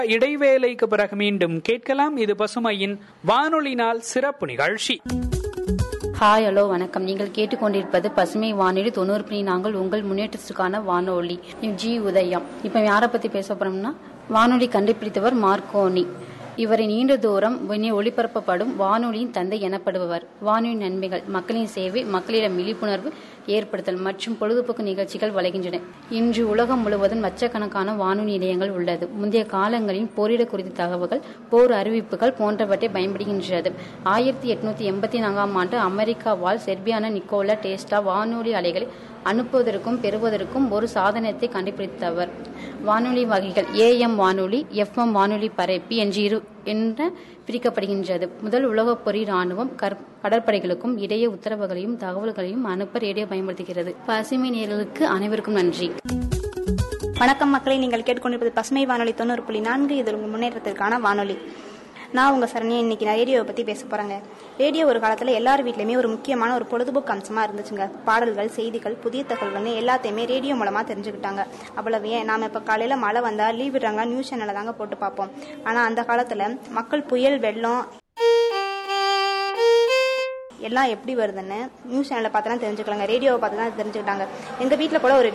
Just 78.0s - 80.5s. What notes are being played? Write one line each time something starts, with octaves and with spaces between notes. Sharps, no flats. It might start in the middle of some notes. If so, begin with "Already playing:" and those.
A#4
G4
G4
A#4
C5